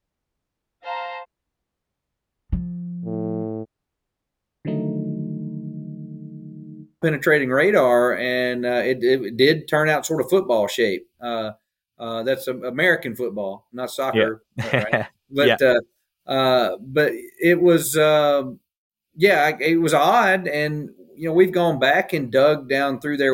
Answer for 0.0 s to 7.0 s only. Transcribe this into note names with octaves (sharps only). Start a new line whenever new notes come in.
C5 F5 A5 A#5 A#6
F3
A2
D3 D#3 F3 F#3 A3 D#4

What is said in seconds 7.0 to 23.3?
penetrating radar, and uh, it, it, did turn out sort of football shape. Uh, uh, that's American football, not soccer. Yeah. Right? But yeah. uh, uh, but it was uh, yeah, it was odd, and you know we've gone back and dug down through there